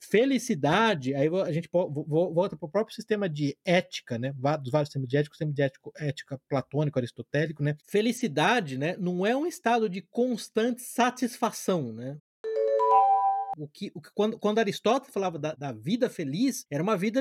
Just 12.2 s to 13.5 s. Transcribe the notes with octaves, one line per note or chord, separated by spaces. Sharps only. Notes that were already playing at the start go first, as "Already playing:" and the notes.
A4
C#5
A4
B5
G5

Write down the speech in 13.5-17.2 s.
O que, o que quando, quando Aristóteles falava da, da vida feliz, era uma vida